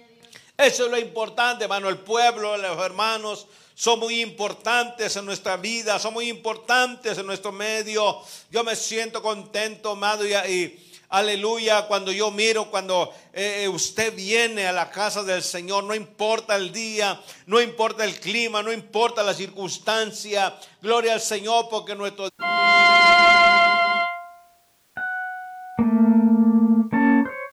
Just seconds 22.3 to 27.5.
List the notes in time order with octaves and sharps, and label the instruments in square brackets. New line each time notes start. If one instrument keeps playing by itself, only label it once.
[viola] F5 C6
[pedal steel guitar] F#5
A3 A#3
A#3 C#4 A5
C5 C#5